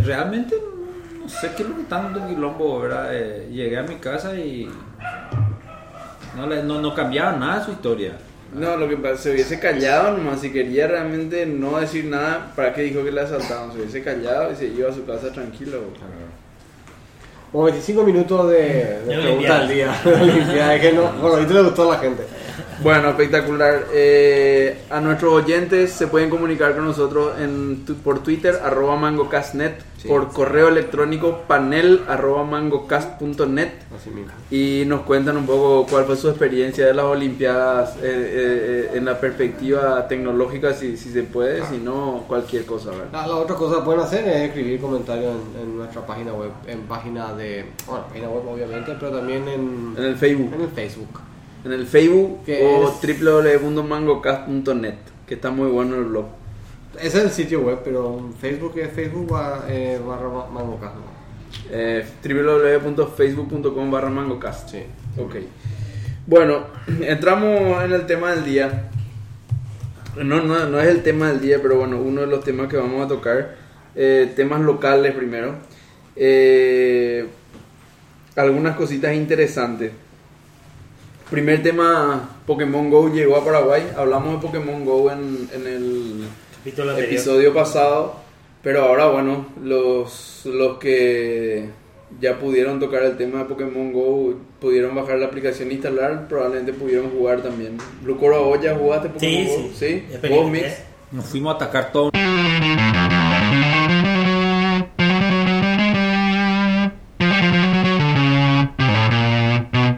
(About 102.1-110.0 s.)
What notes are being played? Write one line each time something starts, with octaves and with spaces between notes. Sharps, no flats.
G3
F#3
F3
E3
D#3
A2
F2
F2
E2
F2
G#2
C#3
D3
D#3
F3
G3
F#3
F#3
F3
F#3
G3
F#3
F#3
G3
G#3
G3
F3
G3
F3
F3
F#3
F#3
F#3
D3
C#3
C3
G#2
A2
A#2
B2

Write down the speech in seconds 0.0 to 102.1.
realmente no sé qué es lo que tanto quilombo, ¿verdad? Eh, llegué a mi casa y no, le, no, no cambiaba nada su historia. No, lo que pasa, se hubiese callado nomás, si quería realmente no decir nada, ¿para qué dijo que le asaltaron? Se hubiese callado y se iba a su casa tranquilo. Como 25 minutos de, de pregunta al día. Es que no, por lo visto le gustó a la gente. Bueno, espectacular. Eh, a nuestros oyentes se pueden comunicar con nosotros en, tu- por Twitter, arroba mangocastnet, Sí. por correo electrónico panel arroba mangocast.net Así mismo. y nos cuentan un poco cuál fue su experiencia de las Olimpiadas eh, eh, eh, en la perspectiva tecnológica, si, si se puede, si no, cualquier cosa. la otra cosa que pueden hacer es escribir comentarios en, en nuestra página web, en página de, bueno, página web obviamente, pero también en, En el Facebook. en el Facebook. En el Facebook o www.mangocast.net, que está muy bueno el blog. Ese es el sitio web, pero Facebook es Facebook ba- eh, barra ma- mangocast, ¿no? Eh, www.facebook.com barra mangocast. Sí. Ok. Bueno, entramos en el tema del día. No, no, no es el tema del día, pero bueno, uno de los temas que vamos a tocar. Eh, temas locales primero. Eh, algunas cositas interesantes. Primer tema, Pokémon Go llegó a Paraguay. Hablamos de Pokémon Go en, en el Capítulo episodio pasado, pero ahora bueno, los, los que ya pudieron tocar el tema de Pokémon Go, pudieron bajar la aplicación e instalar, probablemente pudieron jugar también. Blue Coro, ¿vos ya jugaste Pokémon Sí, Go? sí. ¿Sí? ¿Vos. Mix? Nos fuimos a atacar toda